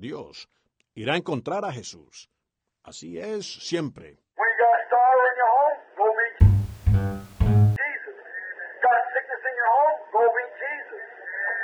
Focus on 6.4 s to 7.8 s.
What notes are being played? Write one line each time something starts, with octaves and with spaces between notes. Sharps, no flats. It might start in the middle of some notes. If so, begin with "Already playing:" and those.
G2
G#2
G2
A2
G#2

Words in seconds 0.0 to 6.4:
Dios, ir a encontrar a Jesús. Así es siempre. Your home, go meet